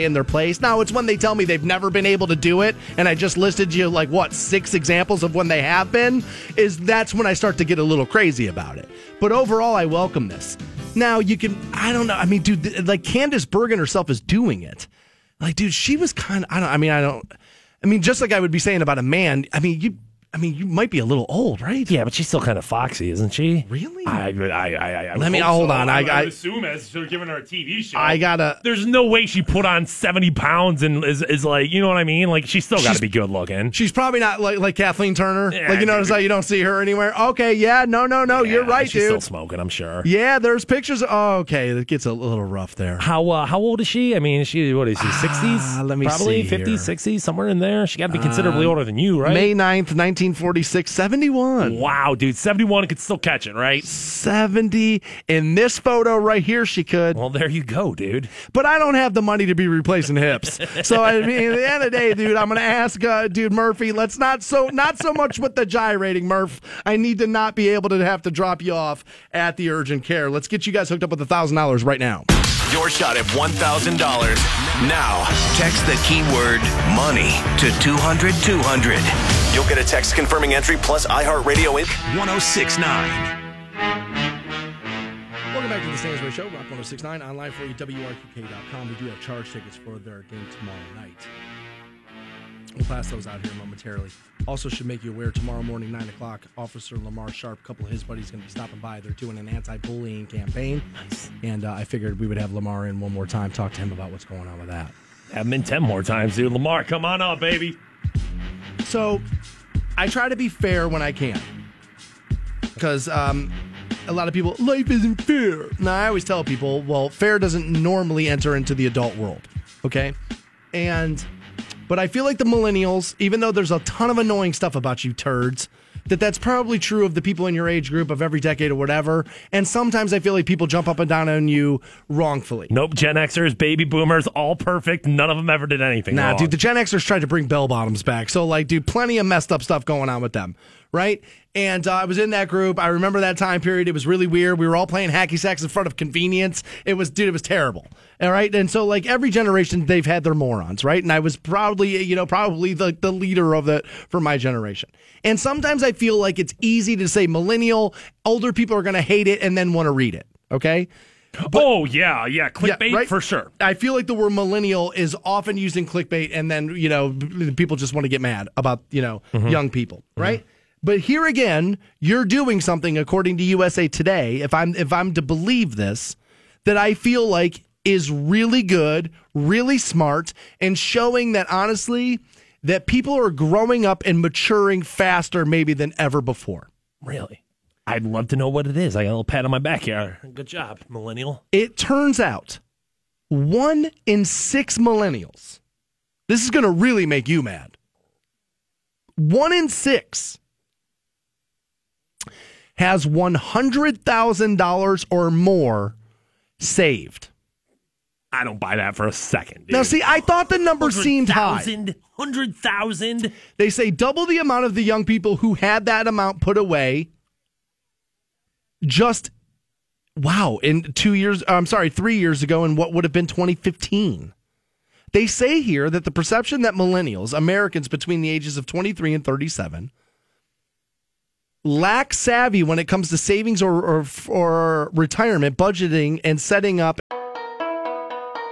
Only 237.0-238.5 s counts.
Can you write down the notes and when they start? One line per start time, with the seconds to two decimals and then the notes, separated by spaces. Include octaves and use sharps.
237.11 B3
237.35 A#4
237.60 E4
237.85 B3
238.10 B3
238.35 A#4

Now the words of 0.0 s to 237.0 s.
in their place. Now, it's when they tell me they've never been able to do it, and I just listed you like what six examples of when they have been, is that's when I start to get a little crazy about it. But overall, I welcome this. Now, you can, I don't know. I mean, dude, like Candice Bergen herself is doing it. Like, dude, she was kind of, I don't, I mean, I don't, I mean, just like I would be saying about a man, I mean, you, I mean, you might be a little old, right? Yeah, but she's still kind of foxy, isn't she? Really? I I I, I, Let me- hold so. on, I, I- I, I- assume as they're giving her a TV show. I gotta. There's no way she put on 70 pounds and is, is like, you know what I mean? Like, she's still got to be good looking. She's probably not like like Kathleen Turner. Yeah, like you notice dude. how you don't see her anywhere. Okay, yeah, no, no, no, you're right, She's still smoking, I'm sure. Yeah, there's pictures. Oh, okay, it gets a little rough there. How uh, how old is she? I mean, is she what is she? Sixties? Ah, let me Probably. 50s, 60s, somewhere in there. She got to be considerably older than you, right? May 9th, 1946, 71. Wow, dude, seventy one could still catch it, right? 70. In this photo right here, she could. Well, there you go, dude. But I don't have the money to be replacing hips. so I mean, at the end of the day, dude, I'm gonna ask, uh, dude Murphy. Let's not so not so much with the gyrating, Murph. I need to not be able to have to drop you off at the urgent care. Let's get you guys hooked up with a thousand dollars right now. Your shot at $1,000. Now, text the keyword money to 200 200. You'll get a text confirming entry plus iHeartRadio Inc. 1069. Welcome back to the Stansberry Show, Rock 1069, online for you, WRQK.com. We do have charge tickets for their game tomorrow night. We'll pass those out here momentarily. Also, should make you aware tomorrow morning, 9 o'clock, Officer Lamar Sharp, a couple of his buddies, going to be stopping by. They're doing an anti bullying campaign. Nice. And uh, I figured we would have Lamar in one more time, talk to him about what's going on with that. Have him in ten more times, dude. Lamar, come on up, baby. So I try to be fair when I can. Because um, a lot of people, life isn't fair. Now, I always tell people, well, fair doesn't normally enter into the adult world. Okay. And, but I feel like the millennials, even though there's a ton of annoying stuff about you turds, that that's probably true of the people in your age group of every decade or whatever. And sometimes I feel like people jump up and down on you wrongfully. Nope, Gen Xers, baby boomers, all perfect. None of them ever did anything. Nah, wrong. dude, the Gen Xers tried to bring bell bottoms back. So, like, dude, plenty of messed up stuff going on with them, right? And uh, I was in that group. I remember that time period. It was really weird. We were all playing hacky sacks in front of convenience. It was, dude, it was terrible. All right. And so, like, every generation, they've had their morons, right? And I was probably, you know, probably the, the leader of it for my generation. And sometimes I feel like it's easy to say millennial, older people are going to hate it and then want to read it. Okay. oh yeah, yeah, clickbait right? for sure. I feel like the word millennial is often used in clickbait, and then you know people just want to get mad about you know young people, right? But here again, you're doing something according to USA Today. If I'm if I'm to believe this, that I feel like is really good, really smart, and showing that honestly that people are growing up and maturing faster maybe than ever before. Really, I'd love to know what it is. I got a little pat on my back here. Good job, millennial. It turns out one in six millennials, this is going to really make you mad. One in six has $100,000 or more saved. I don't buy that for a second. Dude. Now, see, I thought the number seemed high. 100,000? 100,000? They say double the amount of the young people who had that amount put away just, wow, in two years, uh, I'm sorry, three years ago in what would have been 2015. They say here that the perception that millennials, Americans between the ages of 23 and 37, lack savvy when it comes to savings or, or, or retirement, budgeting, and setting up